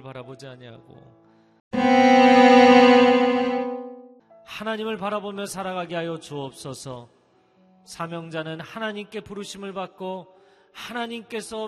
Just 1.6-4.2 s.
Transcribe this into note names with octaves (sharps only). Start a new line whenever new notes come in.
B3 C4